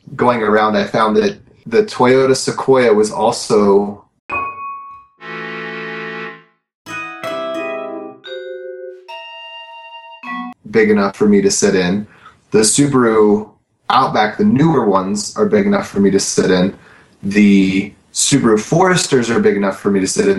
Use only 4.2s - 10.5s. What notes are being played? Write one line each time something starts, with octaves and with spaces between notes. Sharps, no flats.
C#6 D#7
E3 A3 C#4 F4 F#4 A4
E4 D#5 F#5
C3 G3 E4 E5
G#3 E4 G4 D#5
F#4 G4 C5
E5 A#5
F#3 A#3 B3 C#6